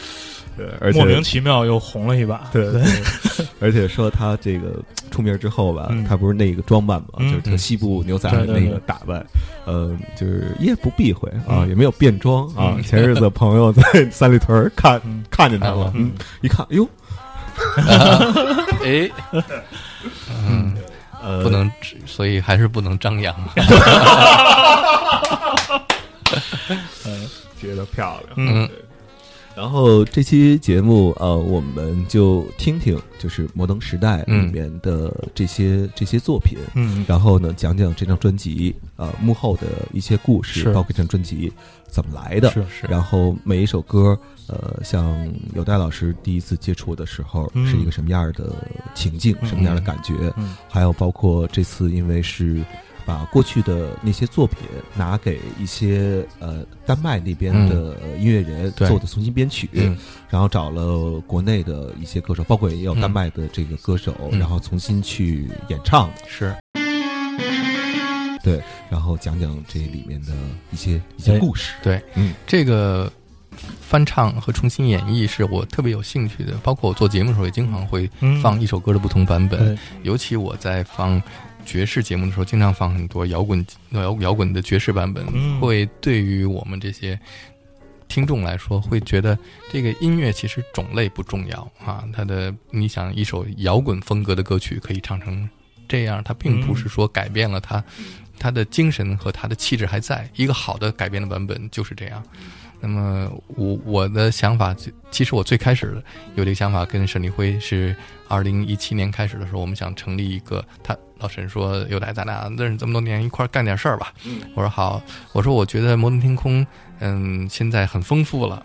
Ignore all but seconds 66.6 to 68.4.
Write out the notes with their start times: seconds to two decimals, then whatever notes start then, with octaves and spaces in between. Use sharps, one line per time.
66.76 D4
67.01 C#4
67.39 B3
67.49 C4
67.62 C4
67.75 C#4
67.94 D4
67.99 C#4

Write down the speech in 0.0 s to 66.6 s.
对而且莫名其妙又红了一把，对对，而且说他这个出名之后吧，嗯。他不是那个装扮嘛，嗯就是他西部牛仔的那个打扮，呃，就是也不避讳啊，嗯。也没有变装啊。嗯。前日子朋友在三里屯看嗯。看见他了，嗯。嗯，一看，哟，哎，嗯，呃，不能，所以还是不能张扬，觉得漂亮。嗯然后这期节目，呃，我们就听听就是《摩登时代》里嗯面的这些、这些作品，嗯，然后呢，讲讲这张专辑呃幕后的一些故事，包括这张专辑怎么来的。是是。然后每一首歌，呃，像有戴老师第一次接触的时候，嗯。是一个什么样的情境，嗯。什么样的感觉？嗯。还有包括这次，因为是把过去的那些作品拿给一些呃丹麦那边的呃音乐人做的重新编曲，嗯然后找了国内的一些歌手，包括也有丹麦的这个歌手，嗯然后重新去演唱的，是。